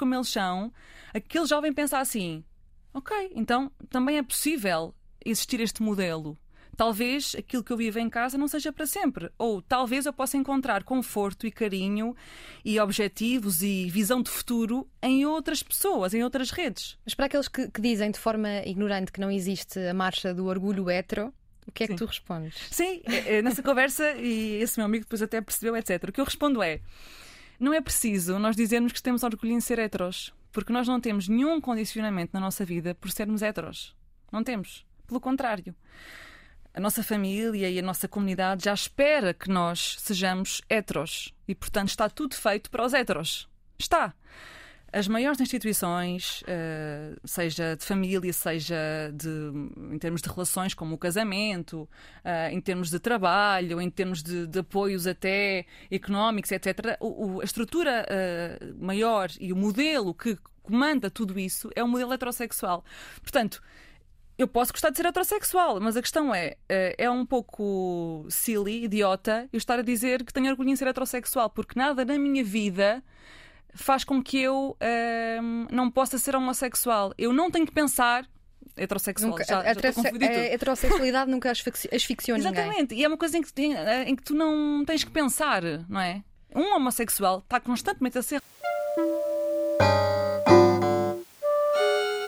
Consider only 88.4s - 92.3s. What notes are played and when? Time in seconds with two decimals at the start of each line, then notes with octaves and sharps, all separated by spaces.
88.64 D5 F5
88.97 E4
89.80 G2 G#3 C#4 D#4 C#5 A5
90.46 G#2 F3 G3 C4 D4 F4 F#4 A5
90.82 D3
91.42 D5
91.74 G#4 F#5 F6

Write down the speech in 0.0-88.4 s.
como eles são, aquele jovem pensa assim: ok, então também é possível existir este modelo talvez aquilo que eu vivo em casa não seja para sempre. Ou talvez eu possa encontrar conforto e carinho e objetivos e visão de futuro em outras pessoas, em outras redes. Mas para aqueles que, que dizem de forma ignorante que não existe a marcha do orgulho hetero, o que é Sim. que tu respondes? Sim, é, é, nessa conversa, e esse meu amigo depois até percebeu, etc. O que eu respondo é: não é preciso nós dizermos que temos orgulho em ser heteros, porque nós não temos nenhum condicionamento na nossa vida por sermos heteros. Não temos. Pelo contrário. A nossa família e a nossa comunidade já espera que nós sejamos heteros. E, portanto, está tudo feito para os heteros. Está. As maiores instituições, eh, seja de família, seja de, em termos de relações como o casamento, eh, em termos de trabalho, em termos de, de apoios até económicos, etc., a estrutura eh, maior e o modelo que comanda tudo isso é o modelo heterossexual. Portanto, eu posso gostar de ser heterossexual, mas a questão é, eh, é um pouco silly, idiota, eu estar a dizer que tenho orgulho em ser heterossexual, porque nada na minha vida faz com que eu ehm, não possa ser homossexual. Eu não tenho que pensar heterossexual. Nunca- já, a, já a heterossexualidade nunca asfixi- asfixiou ninguém. Exatamente, e é uma coisa em que, em que tu não tens que pensar, não é? Um homossexual está constantemente a ser